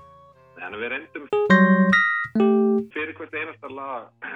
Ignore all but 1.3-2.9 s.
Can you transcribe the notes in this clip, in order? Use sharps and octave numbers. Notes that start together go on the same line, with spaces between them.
G#4
F#3 G3 C#5 C6 G6 A#6
D#6 F6 A#6 B6
A3 G4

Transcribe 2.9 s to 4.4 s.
fyrir hvert einasta lag